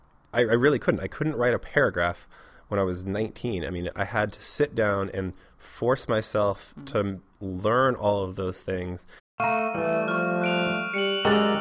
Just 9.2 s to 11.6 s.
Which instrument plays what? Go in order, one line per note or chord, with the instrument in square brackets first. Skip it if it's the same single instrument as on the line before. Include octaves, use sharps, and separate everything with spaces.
[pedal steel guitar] A3 [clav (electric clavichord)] F5 A#5 [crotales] C#6 D#7
[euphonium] E3 [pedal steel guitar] G3 A3
[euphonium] F3 [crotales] C#6 F6
[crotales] F#6 D7 F7
[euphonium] G3 [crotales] C#7 F#7
[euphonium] F#2 [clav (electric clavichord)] G#3 G4 A#4 [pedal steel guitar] F#4 D5 A#5 [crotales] E6